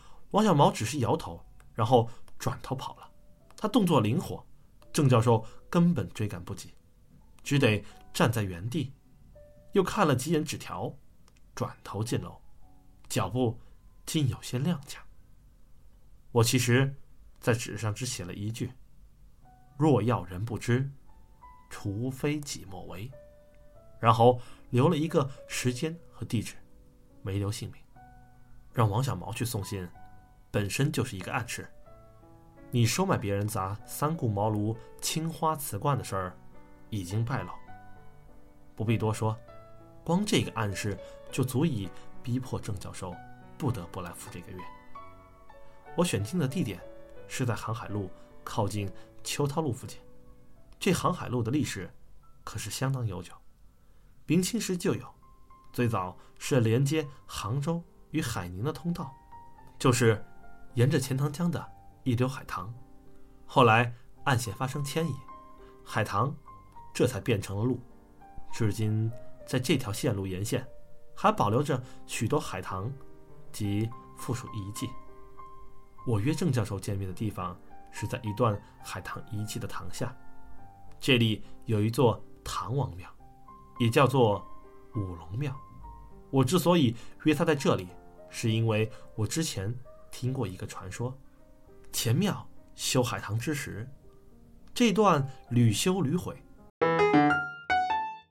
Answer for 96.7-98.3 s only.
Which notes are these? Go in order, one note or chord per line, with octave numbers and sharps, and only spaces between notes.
E3
G#4
D3
F6
F#5
A5